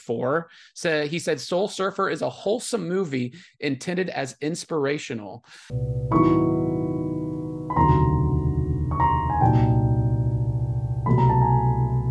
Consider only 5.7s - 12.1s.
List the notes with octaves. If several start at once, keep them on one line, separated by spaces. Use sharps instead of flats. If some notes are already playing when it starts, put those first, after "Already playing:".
Already playing: C2 A#2 B3
G#2 D#3 F#3 B3 E4 B5 C#6
B5
E1 D2 C3 D#3 F#3 A#5 C6
C#6
A#5 C6
G#5
C2 A#2 F#3 A#3 D#4 G5 A5
C2 B2 F#3 A3 B5
A#5
A5
G#5 A#5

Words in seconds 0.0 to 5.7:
four. So he said Soul Surfer is a wholesome movie intended as inspirational